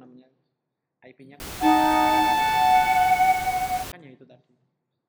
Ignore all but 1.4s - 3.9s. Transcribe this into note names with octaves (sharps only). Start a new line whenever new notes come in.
D#4 F#5 A5
F#5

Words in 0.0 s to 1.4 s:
namanya IP-nya